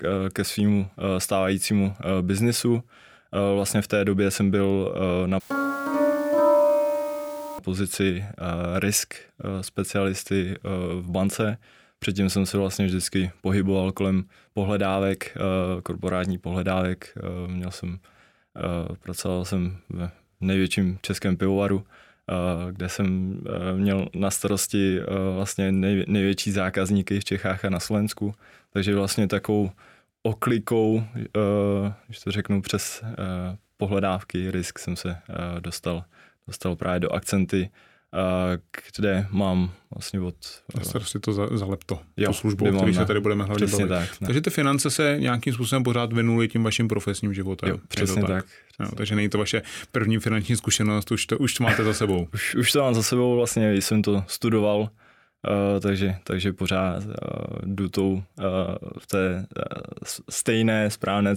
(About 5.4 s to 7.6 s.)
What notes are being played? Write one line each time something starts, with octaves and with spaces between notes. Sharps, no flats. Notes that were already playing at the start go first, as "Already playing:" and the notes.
C#4
D#4
D4
D#4 E4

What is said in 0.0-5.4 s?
ke svýmu uh, stávajícímu uh, biznisu. Eh, vlastně v té době jsem byl eh, na